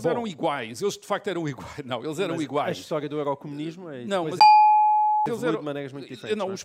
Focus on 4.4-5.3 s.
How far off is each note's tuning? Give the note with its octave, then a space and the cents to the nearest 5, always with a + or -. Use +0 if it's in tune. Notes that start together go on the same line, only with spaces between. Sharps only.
G#5 +40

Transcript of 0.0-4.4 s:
bom, eram iguais. Eles de facto eram iguais. Não, eles eram iguais. A história do eurocomunismo é não, mas